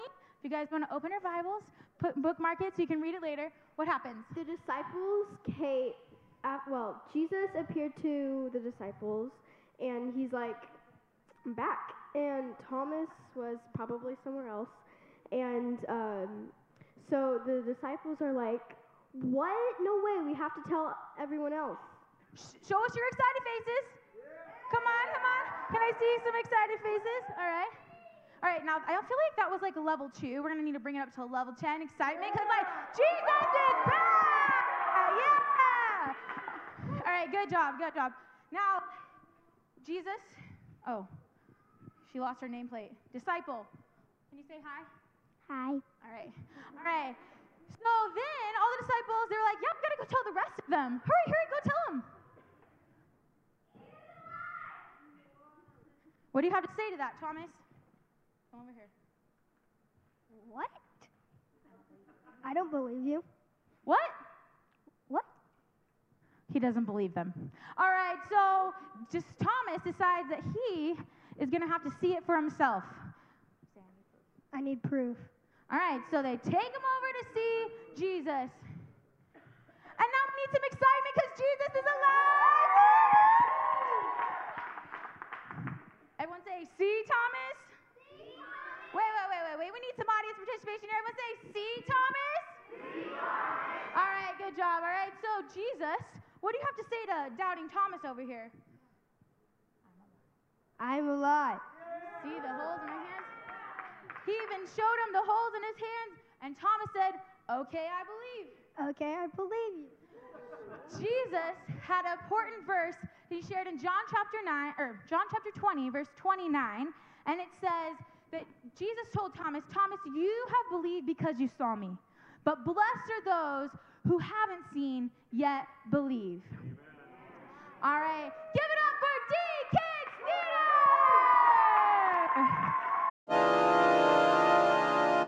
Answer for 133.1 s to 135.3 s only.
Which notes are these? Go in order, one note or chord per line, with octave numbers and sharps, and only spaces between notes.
C#3 E3 A#3 D4 F4 D#5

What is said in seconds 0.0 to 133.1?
If you guys want to open your Bibles, put bookmark it so you can read it later. What happens? The disciples came, uh, well, Jesus appeared to the disciples, and he's like, I'm back. And Thomas was probably somewhere else. And um, so the disciples are like, What? No way, we have to tell everyone else. Show us your excited faces. Come on, come on. Can I see some excited faces? All right. All right, now I feel like that was like a level two. We're gonna need to bring it up to a level 10 excitement because like Jesus is back! Yeah! Right, good job, good job. Now, Jesus, oh, she lost her nameplate. Disciple, can you say hi? Hi. All right. All right. So then all the disciples, they were like, yeah, I'm going to go tell the rest of them. Hurry, hurry, go tell them. What do you have to say to that, Thomas? Come over here. What? I don't believe you. What? He doesn't believe them. All right, so just Thomas decides that he is going to have to see it for himself. I need proof. All right, so they take him over to see Jesus. And now we need some excitement because Jesus is alive! Everyone say, see, Thomas? Wait, wait, wait, wait, wait. We need some audience participation here. Everyone say, see, Thomas? All right, good job. All right, so Jesus, what do you have to say to doubting Thomas over here? I'm alive. See the holes in my hands? He even showed him the holes in his hands, and Thomas said, Okay, I believe. Okay, I believe you. Jesus had an important verse he shared in John chapter 9 or John chapter 20 verse 29 and it says that Jesus told Thomas, "Thomas, you have believed because you saw me. But blessed are those who haven't seen yet believe." All right. Give it up for D Kids Theater!